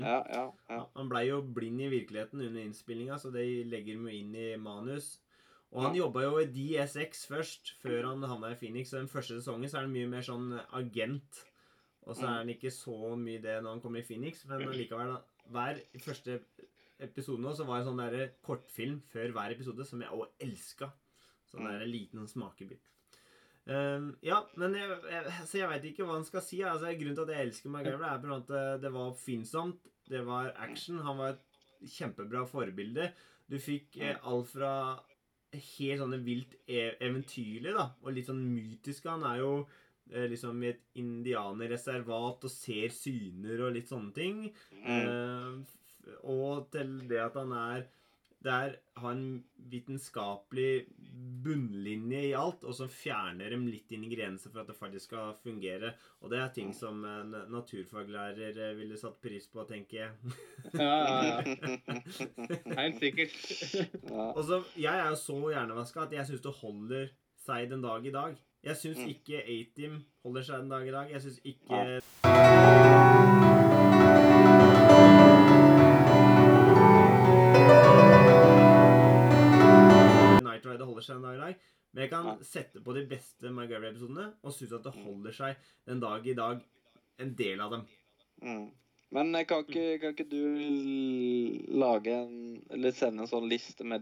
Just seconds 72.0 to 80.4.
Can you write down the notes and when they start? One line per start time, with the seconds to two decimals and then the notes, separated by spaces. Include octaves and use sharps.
72.24 B2 E4
72.35 E4
72.44 F#4
72.54 F#3
72.64 G4
72.83 C#3 F#4
73.12 G3
73.42 A2 E4
73.71 G3 D4
73.92 F#4
74.00 B2 E4
74.16 D4
74.30 G3 F#4
74.46 E4
74.60 A2 D4
74.75 E4
74.89 E3 G3 D4
75.04 E4
75.19 C#3 D4
75.48 F#3 E4
75.77 B2 E4
76.07 G3 D4
76.36 A2 F#4
76.56 G4
76.65 E3 G3
76.76 A4
76.95 B2
77.25 F#3
77.54 C#3 B4
77.69 D5
77.83 E3 G3 C#5
77.98 B4
78.12 B2 B4
78.27 E4
78.42 G3 D4
78.57 E4
78.71 B2
79.01 F#3
79.30 A2 D4
79.52 F#4
79.60 G3 E4
79.90 A2 D4
80.09 D4
80.19 E3 G3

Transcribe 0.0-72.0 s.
Ja, ja, ja. Han blei jo blind i virkeligheten under innspillinga, så det legger de inn i manus. Og han Ja. jobba jo i DSX først, før han havna i Phoenix. Så den første sesongen så er han mye mer sånn agent. Og så er han ikke så mye det når han kommer i Phoenix, men likevel da. Hver første episode nå så var det sånn der kortfilm før hver episode som jeg òg elska. Sånn der liten smakebit. Um, ja, men jeg, jeg, så jeg veit ikke hva han skal si. Altså, grunnen til at jeg elsker MacGyver, er på at eh, det var oppfinnsomt, det var action, han var et kjempebra forbilde. Du fikk eh, alt fra helt sånne vilt e eventyrlig, da, og litt sånn mytiske. Han er jo eh, liksom i et indianerreservat og ser syner og litt sånne ting. Mm. Eh, og til det at han er der har en vitenskapelig bunnlinje i alt, og så fjerner dem litt ingredienser for at det faktisk skal fungere. Og det er ting som en naturfaglærer eh, ville satt pris på, tenker jeg. Ja, ja, ja. Helt sikkert. Og så, Jeg er jo så hjernevaska at jeg syns det holder seg den dag i dag. Jeg syns Mm. ikke A-Team holder seg den dag i dag. Jeg syns ikke Ja.